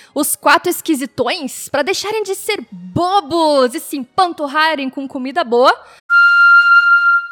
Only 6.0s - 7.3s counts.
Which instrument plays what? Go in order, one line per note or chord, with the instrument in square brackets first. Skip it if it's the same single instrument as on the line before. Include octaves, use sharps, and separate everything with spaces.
[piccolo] F6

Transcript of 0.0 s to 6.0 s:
os quatro esquisitões para deixarem de ser bobos e se empanturrarem com comida boa,